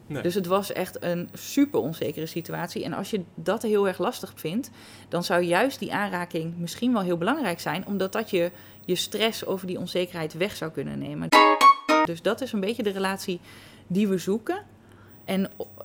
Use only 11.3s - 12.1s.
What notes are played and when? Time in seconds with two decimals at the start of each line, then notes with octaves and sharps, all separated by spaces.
11.32 D#4 G#4 C#5 B5
11.61 C#6
11.89 D#4 A#4 D#6